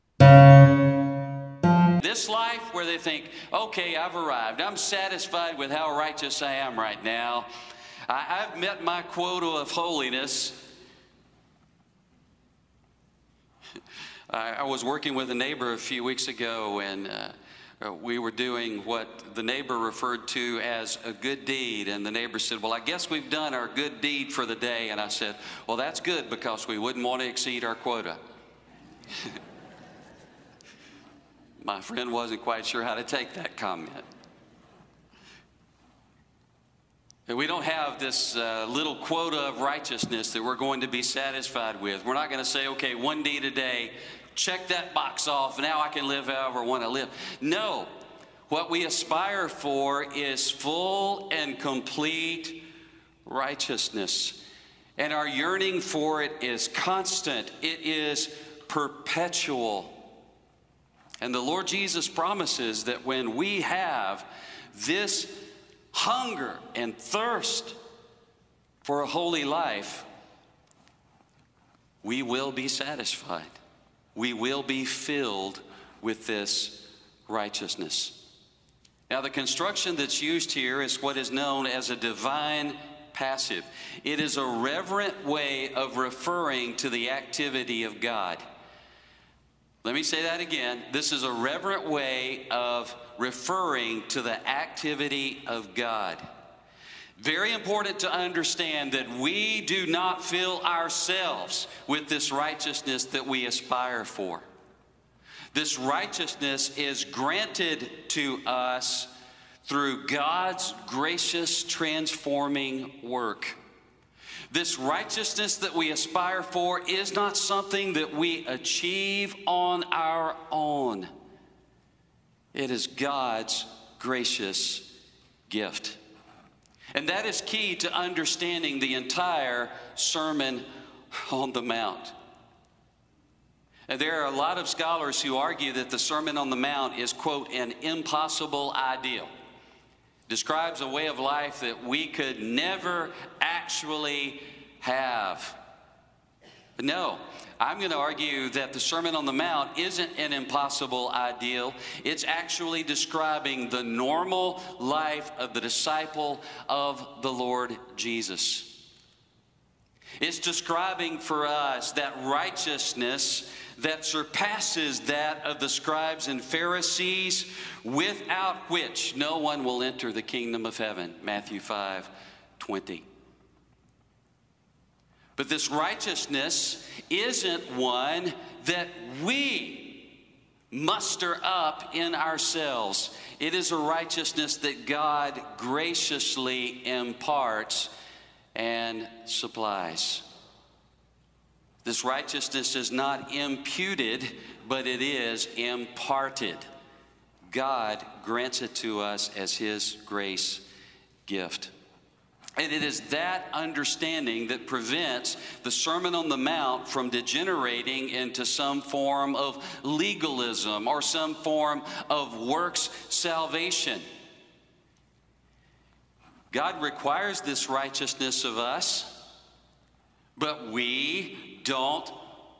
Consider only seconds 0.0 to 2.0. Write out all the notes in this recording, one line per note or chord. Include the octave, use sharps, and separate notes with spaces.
C#3
F3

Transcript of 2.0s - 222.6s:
this life where they think, okay, I've arrived. I'm satisfied with how righteous I am right now. I, have met my quota of holiness. I, I, was working with a neighbor a few weeks ago, and uh, uh, we were doing what the neighbor referred to as a good deed. And the neighbor said, Well, I guess we've done our good deed for the day. And I said, Well, that's good because we wouldn't want to exceed our quota. My friend wasn't quite sure how to take that comment. We don't have this uh, little quota of righteousness that we're going to be satisfied with. We're not going to say, okay, one day today, check that box off, now I can live however I want to live. No, what we aspire for is full and complete righteousness. And our yearning for it is constant, it is perpetual. And the Lord Jesus promises that when we have this hunger and thirst for a holy life, we will be satisfied. We will be filled with this righteousness. Now, the construction that's used here is what is known as a divine passive. It is a reverent way of referring to the activity of God. Let me say that again. This is a reverent way of referring to the activity of God. Very important to understand that we do not fill ourselves with this righteousness that we aspire for. This righteousness is granted to us through God's gracious transforming work. This righteousness that we aspire for is not something that we achieve on our own. It is God's gracious gift. And that is key to understanding the entire Sermon on the Mount. And there are a lot of scholars who argue that the Sermon on the Mount is, quote, an impossible ideal describes a way of life that we could never actually have. But no, I'm going to argue that the Sermon on the Mount isn't an impossible ideal. It's actually describing the normal life of the disciple of the Lord Jesus. It's describing for us that righteousness that surpasses that of the scribes and Pharisees, without which no one will enter the kingdom of heaven. Matthew 5 20. But this righteousness isn't one that we muster up in ourselves. It is a righteousness that God graciously imparts and supplies. This righteousness is not imputed, but it is imparted. God grants it to us as His grace gift. And it is that understanding that prevents the Sermon on the Mount from degenerating into some form of legalism or some form of works salvation. God requires this righteousness of us, but we don't